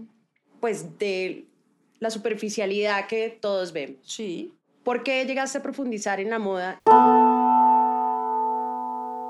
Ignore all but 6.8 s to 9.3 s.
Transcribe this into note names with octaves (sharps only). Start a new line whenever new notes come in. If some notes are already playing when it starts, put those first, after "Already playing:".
B3 A4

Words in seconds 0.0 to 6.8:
pues, de la superficialidad que todos vemos. Sí. ¿Por qué llegaste a profundizar en la moda?